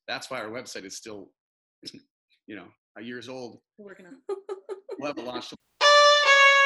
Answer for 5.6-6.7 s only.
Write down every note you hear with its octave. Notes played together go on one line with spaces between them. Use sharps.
D5
C#5